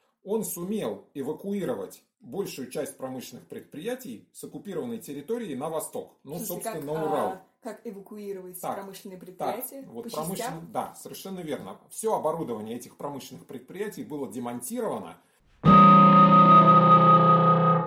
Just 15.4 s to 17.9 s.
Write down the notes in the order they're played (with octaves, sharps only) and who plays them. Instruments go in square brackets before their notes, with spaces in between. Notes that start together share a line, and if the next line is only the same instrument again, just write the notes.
[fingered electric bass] E3 G3 [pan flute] D#6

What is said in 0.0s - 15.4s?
он сумел эвакуировать большую часть промышленных предприятий с оккупированной территории на восток, ну, Слушайте, собственно, как, на Урал. А, как эвакуировать так, промышленные предприятия? Так, вот по промышлен... Да, совершенно верно. Все оборудование этих промышленных предприятий было демонтировано